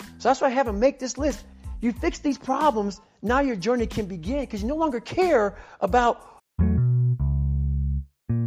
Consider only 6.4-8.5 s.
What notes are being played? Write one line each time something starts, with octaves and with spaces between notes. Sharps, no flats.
E2 F#3 A3
B2
C#2
A#2